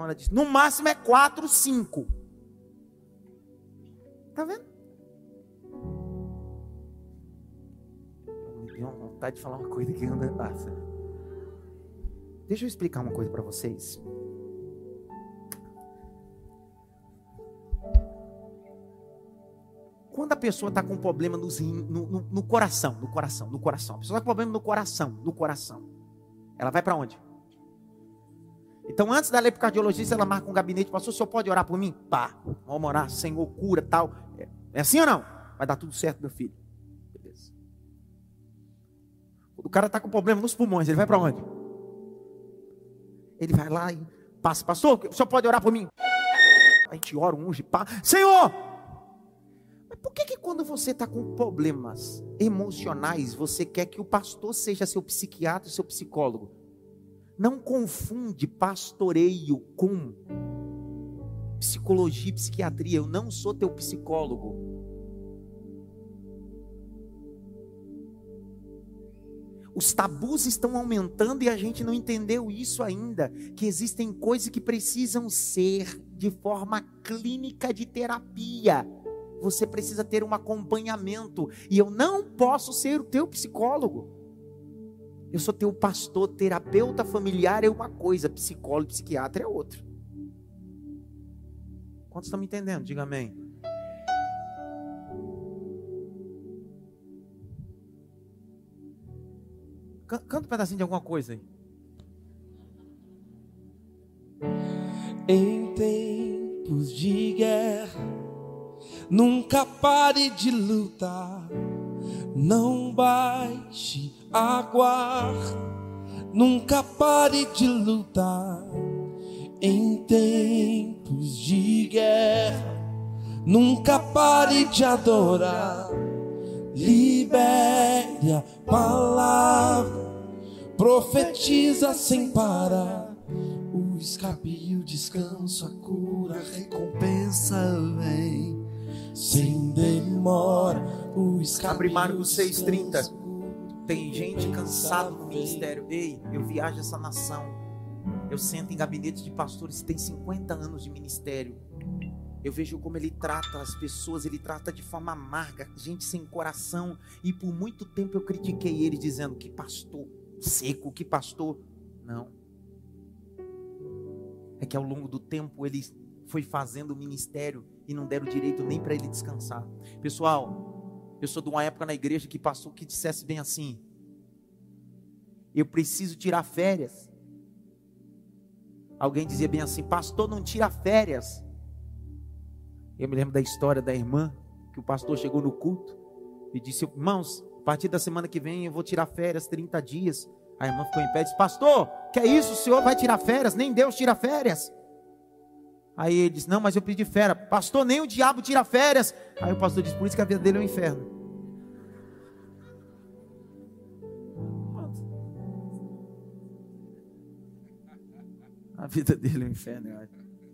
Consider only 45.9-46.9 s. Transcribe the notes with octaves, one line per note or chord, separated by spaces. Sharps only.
F#5
A#6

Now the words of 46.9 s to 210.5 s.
A gente ora, unge, pá. Senhor, por que, que quando você está com problemas emocionais, você quer que o pastor seja seu psiquiatra, seu psicólogo? Não confunde pastoreio com psicologia e psiquiatria. Eu não sou teu psicólogo. Os tabus estão aumentando e a gente não entendeu isso ainda. Que existem coisas que precisam ser de forma clínica de terapia você precisa ter um acompanhamento. E eu não posso ser o teu psicólogo. Eu sou teu pastor, terapeuta familiar é uma coisa, psicólogo, psiquiatra é outra. Quantos estão me entendendo? Diga amém. Canta um pedacinho de alguma coisa aí. Em tempos de guerra Nunca pare de lutar, não baixe a guarda. Nunca pare de lutar em tempos de guerra. Nunca pare de adorar. Libere a palavra, profetiza sem parar. O escape o descanso, a cura, a recompensa vem sem demora, Abre Marcos 6,30. Tem gente cansada no ministério. Ei, eu viajo essa nação. Eu sento em gabinetes de pastores que têm 50 anos de ministério. Eu vejo como ele trata as pessoas, ele trata de forma amarga, gente sem coração. E por muito tempo eu critiquei ele, dizendo que pastor seco, que pastor. Não. É que ao longo do tempo ele foi fazendo o ministério e não deram direito nem para ele descansar. Pessoal, eu sou de uma época na igreja que passou que dissesse bem assim: eu preciso tirar férias. Alguém dizia bem assim: pastor, não tira férias. Eu me lembro da história da irmã que o pastor chegou no culto e disse: irmãos, a partir da semana que vem eu vou tirar férias 30 dias. A irmã ficou em pé e disse: Pastor, que é isso? O senhor vai tirar férias? Nem Deus tira férias. Aí ele disse: Não, mas eu pedi férias. Pastor, nem o diabo tira férias. Aí o pastor disse: Por isso que a vida dele é um inferno. A vida dele é um inferno, eu acho.